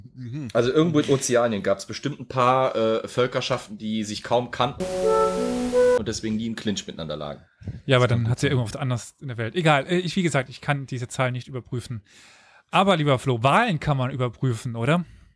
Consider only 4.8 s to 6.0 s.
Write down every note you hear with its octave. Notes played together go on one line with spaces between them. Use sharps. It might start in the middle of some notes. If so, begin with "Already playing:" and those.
Already playing: F#3
A4
B3
B4